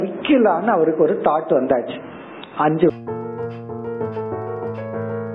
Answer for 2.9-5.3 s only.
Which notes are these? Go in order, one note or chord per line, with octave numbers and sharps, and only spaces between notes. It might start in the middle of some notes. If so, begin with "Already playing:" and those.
Already playing: A#2
A#2 A4
A#4
A#2 A#4
A#2 A4
A#4
A2 A4
A4
A2 F#4
A#4
A2 A#4
C#5
A2 A#4
A#4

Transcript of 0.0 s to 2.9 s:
விற்கலான்னு அவருக்கு ஒரு தாட் வந்தாச்சு. அஞ்சு